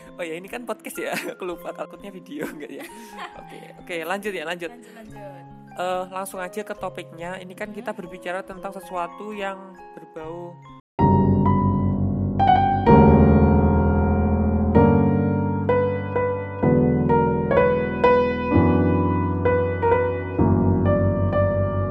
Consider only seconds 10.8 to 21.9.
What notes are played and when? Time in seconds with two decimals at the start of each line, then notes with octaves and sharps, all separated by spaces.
10.99 G1 F#2 C#3 G3 A#5
11.46 B5
12.39 G5
12.47 F#5
12.55 G5
12.86 E1 D2 D3 G3 C#4 A#4
14.75 G2 D3 A#3 C#4 A#4
15.69 B4
16.16 B4
16.63 E1 E2 D3 F#3 B3 B4
17.09 A#4
17.51 C#5
17.57 B4
18.04 B4
18.51 F#2 E3 B3 D4
19.45 B4
19.82 A#4
19.91 B4
20.39 G1 F#2 E3 A#3
20.85 D5
21.33 D5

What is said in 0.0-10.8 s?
Oh ya ini kan podcast ya, aku lupa takutnya video enggak ya. Oke oke lanjut ya lanjut. Lanjut lanjut. Eh, langsung aja ke topiknya. Ini kan kita berbicara tentang sesuatu yang berbau